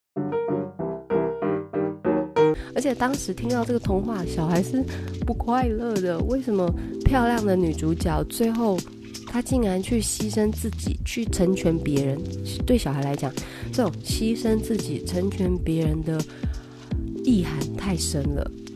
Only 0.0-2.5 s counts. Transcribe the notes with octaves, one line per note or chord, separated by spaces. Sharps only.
G2 D3 F#3
A#4
G2 D3 F#3
C2 C3 E3
C2 C3 E3 A#4
G2 D#3 G3
G2 D#3 G3
D#2 D#3 F#3
D#3 A#4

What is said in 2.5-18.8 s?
而且当时听到这个童话，小孩是不快乐的。为什么漂亮的女主角最后？他竟然去牺牲自己去成全别人。对小孩来讲，这种牺牲自己成全别人的意涵太深了。